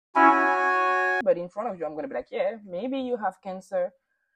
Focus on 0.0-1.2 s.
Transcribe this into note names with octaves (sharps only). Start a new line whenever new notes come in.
C#4 E4 F#4 C#5 G#5